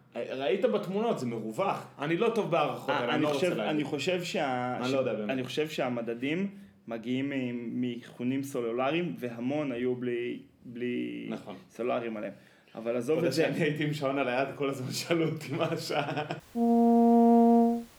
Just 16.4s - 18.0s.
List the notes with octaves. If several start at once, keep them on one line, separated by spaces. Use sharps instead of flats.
A#3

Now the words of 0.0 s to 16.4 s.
ראית בתמונות, זה מרווח. אני לא טוב בהערכות אה, אני אני לא רוצה חושב, להגיד. אני חושב שה... אני לא יודע באמת. אני חושב שהמדדים מגיעים מאיכונים סלולריים, והמון היו בלי, בלי נכון. סלולריים עליהם. אבל עזוב את זה, שאני הייתי עם שעון על היד, כל הזמן שאלו אותי מה השעה.